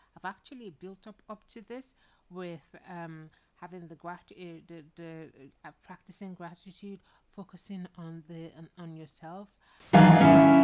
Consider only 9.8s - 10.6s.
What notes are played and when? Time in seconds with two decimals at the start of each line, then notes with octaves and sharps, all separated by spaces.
9.93 D#3 E3 F#3 D4 F5 G#5
10.21 C#4 E4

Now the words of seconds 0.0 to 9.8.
I've actually built up up to this with um, having the gratitude, the, the uh, practicing gratitude, focusing on the on, on yourself,